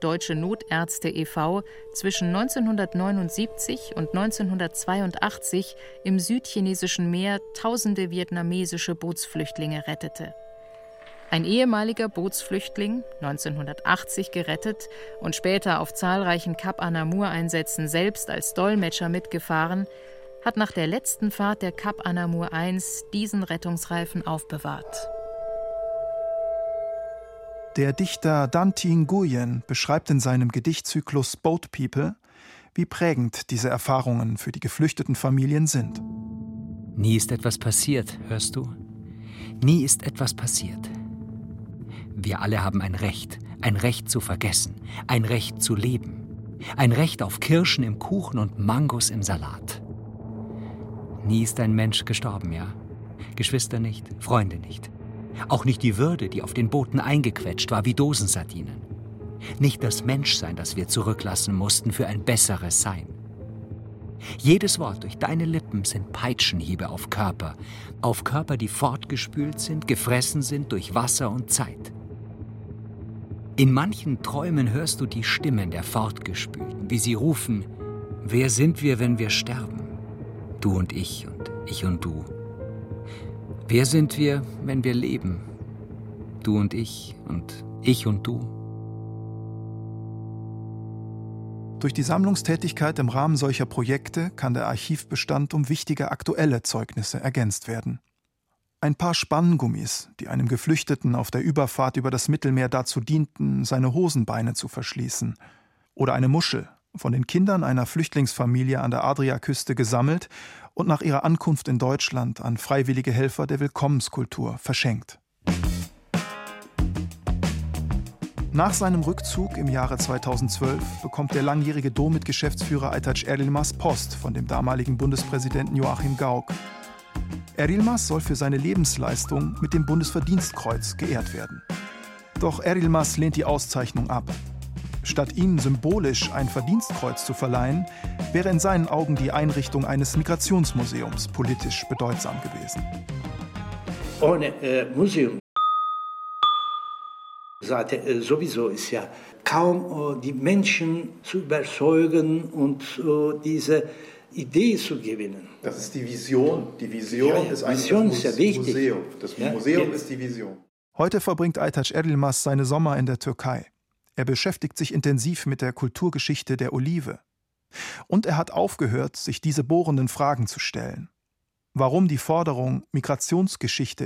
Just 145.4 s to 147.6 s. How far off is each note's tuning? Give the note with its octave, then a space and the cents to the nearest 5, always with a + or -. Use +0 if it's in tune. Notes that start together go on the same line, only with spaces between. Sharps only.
D#6 +10
D#6 -40